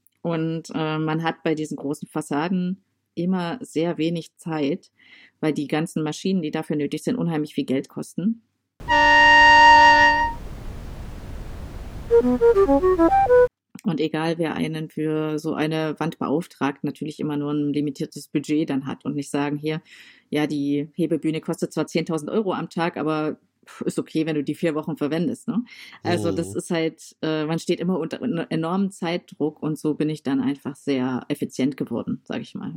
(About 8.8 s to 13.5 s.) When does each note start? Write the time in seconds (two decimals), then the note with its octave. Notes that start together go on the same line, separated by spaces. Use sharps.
8.90 D4 A#5
12.11 A#4
12.22 B3
12.41 A#4
12.55 G4
12.67 C#4
12.81 F#4
12.97 E4
13.10 G5
13.28 B4